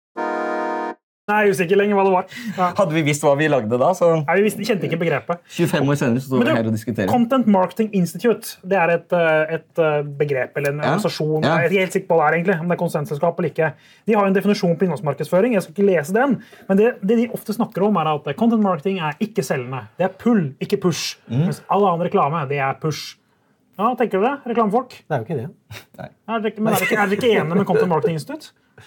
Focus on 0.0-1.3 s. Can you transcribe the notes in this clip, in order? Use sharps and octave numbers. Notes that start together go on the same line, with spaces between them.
G#3 B3 D#4 F4 A#4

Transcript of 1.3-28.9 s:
Nei, jeg er usikker lenger hva det var. Ja. Hadde vi visst hva vi lagde da, så Nei, Vi visste, kjente ikke begrepet. 25 år senere så står vi her og diskuterer. Content Marketing Institute det er et, eh, et eh, begrep eller en Ja. organisasjon. Ja. Jeg er helt sikker på hva det er egentlig, om det er konsensselskap eller ikke. De har en definisjon på innholdsmarkedsføring. Jeg skal ikke lese den, men det, det de ofte snakker om, er at content marketing er ikke selgende. Det er pull, ikke push. Mm. Mens all annen reklame, det er push. Ja, tenker du det, reklamefolk? Det er jo ikke det. Er dere, men er dere, ikke- er dere ikke enige med Content Marketing Institute?